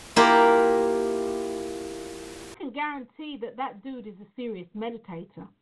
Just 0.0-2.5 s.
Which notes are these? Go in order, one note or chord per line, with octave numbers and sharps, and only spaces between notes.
A#3 E4 F4 G4 A#4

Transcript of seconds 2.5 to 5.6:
can guarantee that that dude is a serious meditator.